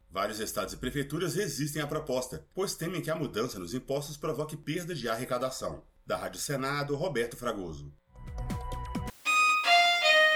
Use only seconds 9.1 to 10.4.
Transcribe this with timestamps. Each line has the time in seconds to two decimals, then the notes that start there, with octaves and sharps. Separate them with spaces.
9.26 D#6
9.63 F5
10.03 D#5